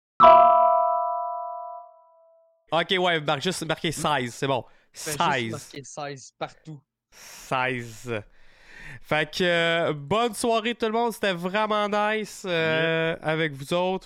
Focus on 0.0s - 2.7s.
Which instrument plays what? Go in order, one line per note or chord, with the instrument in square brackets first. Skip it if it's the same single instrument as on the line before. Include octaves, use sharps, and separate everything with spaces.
[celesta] E5 F5 B5 C#6 D6 E6